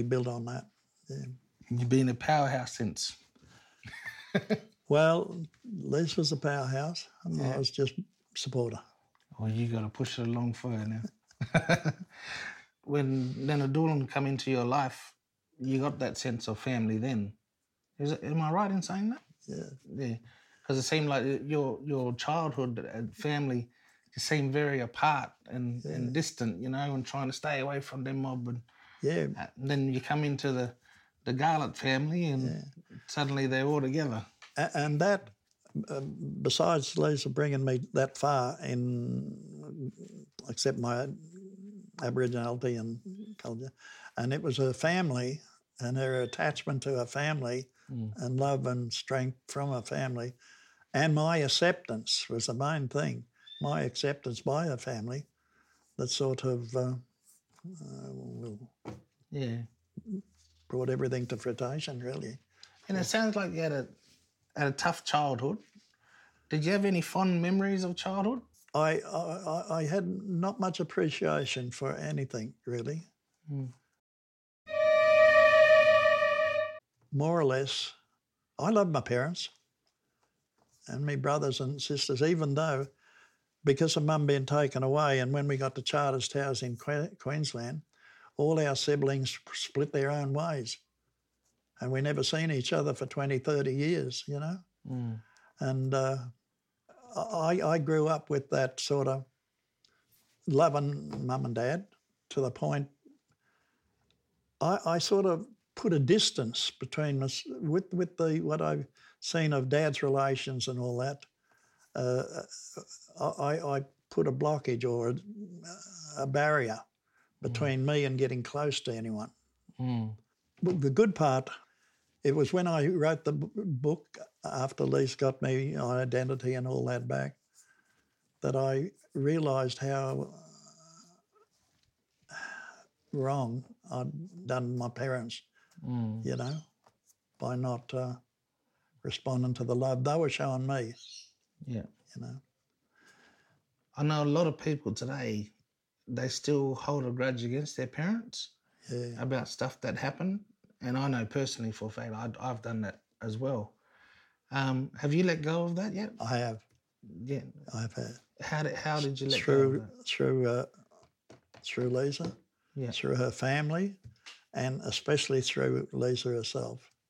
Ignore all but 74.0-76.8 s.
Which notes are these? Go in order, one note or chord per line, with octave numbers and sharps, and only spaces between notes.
D5 D#5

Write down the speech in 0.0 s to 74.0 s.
built on that. Yeah. You've been a powerhouse since. Well, Liz was a powerhouse, and I was just supporter. Well, you got to push it along further now. when Leonard Doolann come into your life, you got that sense of family then. Is it, am I right in saying that? Yeah. Yeah. Because it seemed like your your childhood and family just seemed very apart and, and distant, you know, and trying to stay away from them mob. And, Yeah. and then you come into the the Garlett family, and suddenly they're all together. And that, um, besides Lisa bringing me that far in accept my Aboriginality and culture, and it was her family and her attachment to her family and love and strength from her family, and my acceptance was the main thing. My acceptance by her family that sort of uh, uh, well, Yeah. Brought everything to fruition, really. And it sounds like you had a had a tough childhood. Did you have any fond memories of childhood? I, I, I had not much appreciation for anything, really. Hmm.